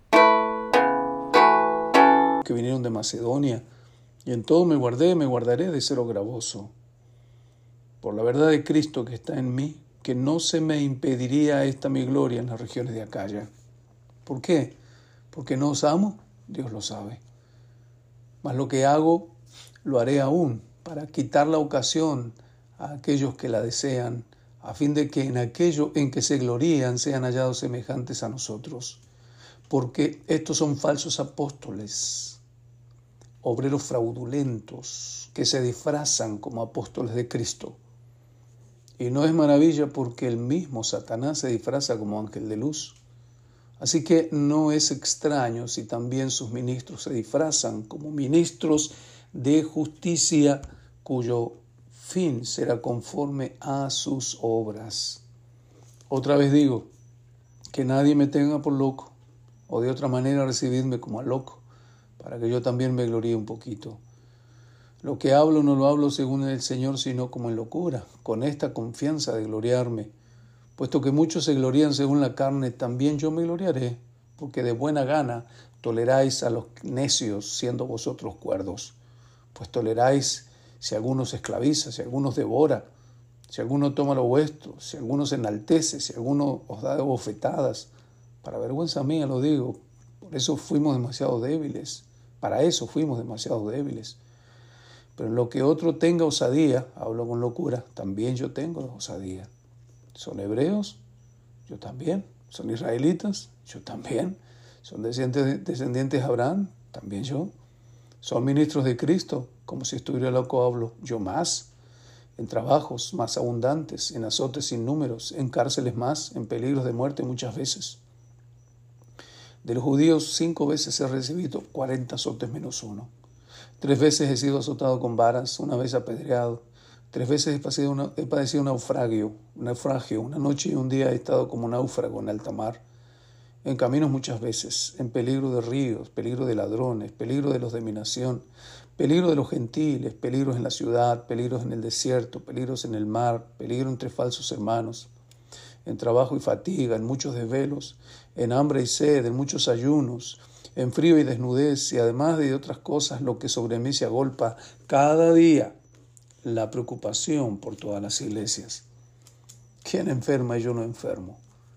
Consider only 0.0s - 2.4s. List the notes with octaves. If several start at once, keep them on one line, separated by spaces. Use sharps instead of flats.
A3 E4 B4
C#3 E3 B3
E3 A3 F#4 B4
E3 C#4 F#4 A4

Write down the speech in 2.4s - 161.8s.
que vinieron de Macedonia, y en todo me guardé, me guardaré de cero gravoso. Por la verdad de Cristo que está en mí, que no se me impediría esta mi gloria en las regiones de Acaya. ¿Por qué? Porque no os amo, Dios lo sabe. Mas lo que hago, lo haré aún, para quitar la ocasión a aquellos que la desean, a fin de que en aquello en que se glorían sean hallados semejantes a nosotros. Porque estos son falsos apóstoles obreros fraudulentos que se disfrazan como apóstoles de Cristo. Y no es maravilla porque el mismo Satanás se disfraza como ángel de luz. Así que no es extraño si también sus ministros se disfrazan como ministros de justicia cuyo fin será conforme a sus obras. Otra vez digo, que nadie me tenga por loco, o de otra manera recibidme como a loco para que yo también me gloríe un poquito. Lo que hablo no lo hablo según el Señor, sino como en locura, con esta confianza de gloriarme. Puesto que muchos se glorían según la carne, también yo me gloriaré, porque de buena gana toleráis a los necios, siendo vosotros cuerdos. Pues toleráis si alguno se esclaviza, si alguno devora, si alguno toma lo vuestro, si alguno se enaltece, si alguno os da bofetadas. Para vergüenza mía lo digo, por eso fuimos demasiado débiles. Para eso fuimos demasiado débiles. Pero en lo que otro tenga osadía, hablo con locura, también yo tengo osadía. ¿Son hebreos? Yo también. ¿Son israelitas? Yo también. ¿Son descendientes, descendientes de Abraham? También yo. ¿Son ministros de Cristo? Como si estuviera loco hablo. Yo más. En trabajos más abundantes, en azotes sin números, en cárceles más, en peligros de muerte muchas veces. De los judíos cinco veces he recibido cuarenta azotes menos uno. Tres veces he sido azotado con varas, una vez apedreado. Tres veces he padecido, un naufragio, un naufragio. Una noche y un día he estado como náufrago en alta mar. En caminos muchas veces, en peligro de ríos, peligro de ladrones, peligro de los de mi nación, peligro de los gentiles, peligros en la ciudad, peligros en el desierto, peligros en el mar, peligro entre falsos hermanos en trabajo y fatiga, en muchos desvelos, en hambre y sed, en muchos ayunos, en frío y desnudez, y además de otras cosas, lo que sobre mí se agolpa cada día, la preocupación por todas las iglesias. ¿Quién enferma y yo no enfermo?